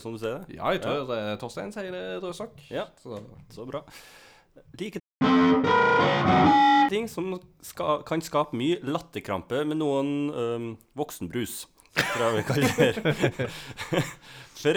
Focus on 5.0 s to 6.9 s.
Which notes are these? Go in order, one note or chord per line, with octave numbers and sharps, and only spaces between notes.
C4 A4
A#4 B4
F4 C#5
F2 F#4
D4 G#5